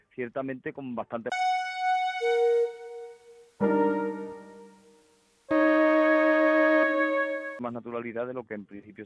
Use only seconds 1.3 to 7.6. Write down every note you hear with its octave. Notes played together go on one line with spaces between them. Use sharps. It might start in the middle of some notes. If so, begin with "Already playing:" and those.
F#5
A#4
G3 D4 D#4 A#4
D#4 C#5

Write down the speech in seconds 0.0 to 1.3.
ciertamente con bastante